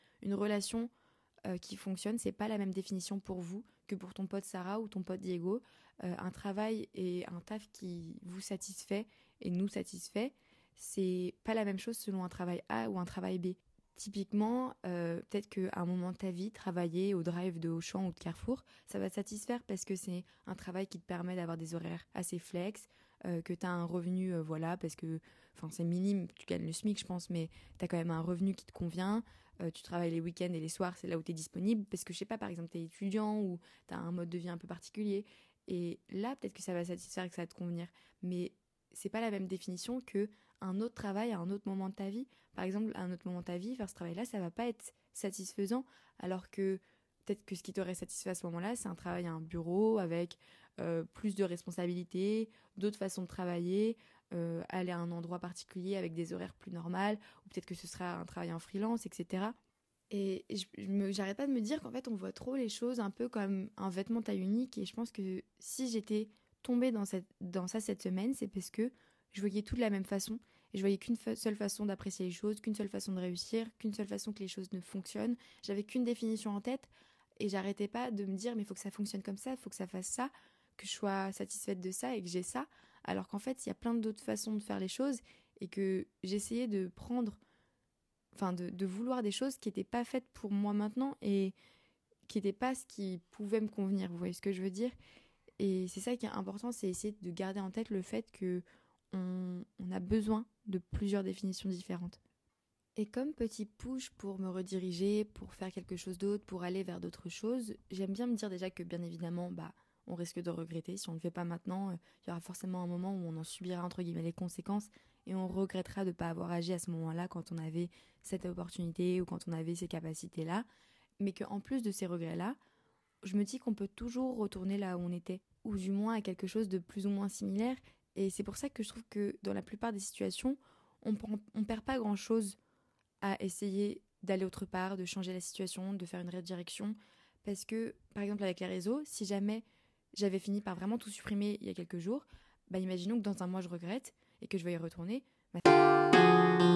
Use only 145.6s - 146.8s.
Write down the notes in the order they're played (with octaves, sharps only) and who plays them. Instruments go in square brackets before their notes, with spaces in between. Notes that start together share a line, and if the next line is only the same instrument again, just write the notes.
[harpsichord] D3 [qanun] F4 G4
[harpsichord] F3 [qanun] F#4 G#4
[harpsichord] F3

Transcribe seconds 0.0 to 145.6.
Une relation euh, qui fonctionne, c'est pas la même définition pour vous que pour ton pote Sarah ou ton pote Diego. Euh, un travail et un taf qui vous satisfait et nous satisfait, c'est pas la même chose selon un travail A ou un travail B. Typiquement, euh, peut-être qu'à un moment de ta vie, travailler au drive de Auchan ou de Carrefour, ça va te satisfaire parce que c'est un travail qui te permet d'avoir des horaires assez flex, euh, que tu as un revenu, euh, voilà, parce que c'est minime, tu gagnes le SMIC, je pense, mais tu as quand même un revenu qui te convient. tu travailles les week-ends et les soirs, c'est là où tu es disponible, parce que je sais pas, par exemple, tu es étudiant ou tu as un mode de vie un peu particulier. Et là, peut-être que ça va satisfaire et que ça va te convenir. Mais c'est pas la même définition que un autre travail à un autre moment de ta vie. Par exemple, à un autre moment de ta vie, faire ce travail-là, ça va pas être satisfaisant, alors que peut-être que ce qui t'aurait satisfait à ce moment-là, c'est un travail à un bureau avec euh, plus de responsabilités, d'autres façons de travailler, euh, aller à un endroit particulier avec des horaires plus normales, ou peut-être que ce sera un travail en freelance, etc. Et j'arrête pas de me dire qu'en fait, on voit trop les choses un peu comme un vêtement taille unique, et je pense que si j'étais tombée dans, ça cette semaine, c'est parce que je voyais tout de la même façon et je voyais qu'une seule façon d'apprécier les choses, qu'une seule façon de réussir, qu'une seule façon que les choses ne fonctionnent. J'avais qu'une définition en tête et j'arrêtais pas de me dire mais il faut que ça fonctionne comme ça, il faut que ça fasse ça, que je sois satisfaite de ça et que j'ai ça. Alors qu'en fait, il y a plein d'autres façons de faire les choses et que j'essayais de prendre, enfin de, de, vouloir des choses qui n'étaient pas faites pour moi maintenant et qui n'étaient pas ce qui pouvait me convenir. Vous voyez ce que je veux dire? Et c'est ça qui est important, c'est essayer de garder en tête le fait que on, a besoin de plusieurs définitions différentes. Et comme petit push pour me rediriger, pour faire quelque chose d'autre, pour aller vers d'autres choses, j'aime bien me dire déjà que bien évidemment, bah, on risque de regretter. Si on ne le fait pas maintenant, euh, il y aura forcément un moment où on en subira entre guillemets les conséquences et on regrettera de ne pas avoir agi à ce moment-là quand on avait cette opportunité ou quand on avait ces capacités-là. Mais qu'en plus de ces regrets-là, je me dis qu'on peut toujours retourner là où on était, ou du moins à quelque chose de plus ou moins similaire, et c'est pour ça que je trouve que dans la plupart des situations, on ne perd pas grand-chose à essayer d'aller autre part, de changer la situation, de faire une redirection. Parce que, par exemple, avec les réseaux, si jamais j'avais fini par vraiment tout supprimer il y a quelques jours, bah imaginons que dans un mois je regrette et que je vais y retourner, bah